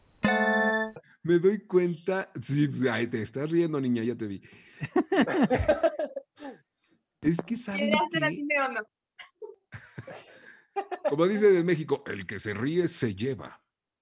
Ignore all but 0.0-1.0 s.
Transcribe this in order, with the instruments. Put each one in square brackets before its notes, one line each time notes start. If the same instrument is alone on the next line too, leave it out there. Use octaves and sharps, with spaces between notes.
[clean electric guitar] G#3 C5 F#5 [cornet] A3 [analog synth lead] A6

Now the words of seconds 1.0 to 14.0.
me doy cuenta. Sí, pues, ay, te estás riendo, niña, ya te vi. Es que saben como dicen en México, el que se ríe se lleva.